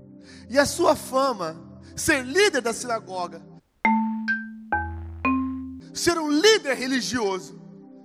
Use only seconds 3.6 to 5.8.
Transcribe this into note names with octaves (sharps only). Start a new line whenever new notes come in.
A3
G6
E2
C4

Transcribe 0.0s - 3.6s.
E a sua fama, ser líder da sinagoga,